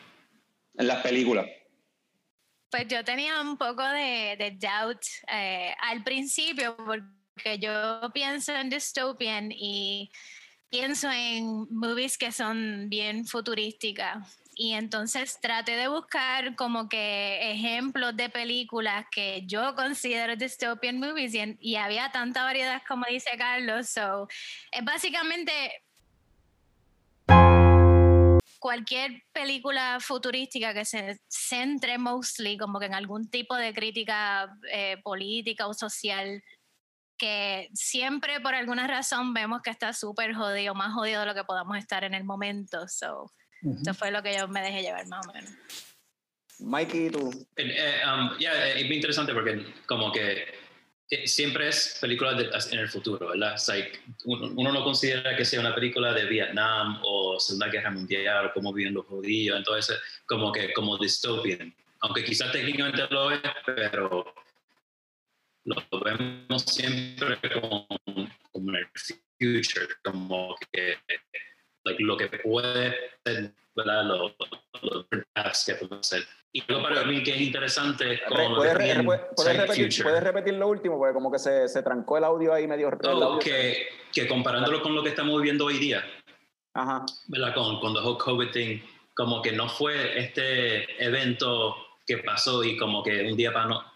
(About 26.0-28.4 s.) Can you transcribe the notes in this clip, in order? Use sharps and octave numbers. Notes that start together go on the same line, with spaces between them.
F2 G#5 C6